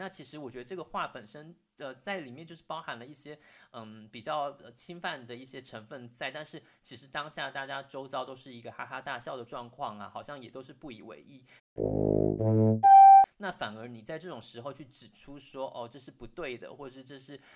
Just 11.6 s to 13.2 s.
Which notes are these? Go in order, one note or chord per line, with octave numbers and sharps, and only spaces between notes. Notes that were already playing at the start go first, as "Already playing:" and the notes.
G#1
A2
G5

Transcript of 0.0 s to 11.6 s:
那其实我觉得这个话本身。呃，在里面就是包含了一些嗯比较侵犯的一些成分在，但是其实当下大家周遭都是一个哈哈大笑的状况啊，好像也都是不以为意。